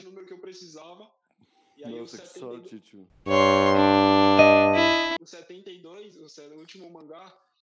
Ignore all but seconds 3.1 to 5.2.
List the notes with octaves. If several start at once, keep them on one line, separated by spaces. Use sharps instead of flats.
G2 C#5 C6
D4
D#5
E4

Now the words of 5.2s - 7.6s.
o 72, o último mangá,